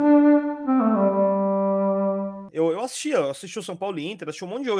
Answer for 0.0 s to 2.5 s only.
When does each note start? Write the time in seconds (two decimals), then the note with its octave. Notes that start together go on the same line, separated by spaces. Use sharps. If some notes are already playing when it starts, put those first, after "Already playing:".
Already playing: D4
0.66 C4
0.81 A3
0.95 G3
1.10 G3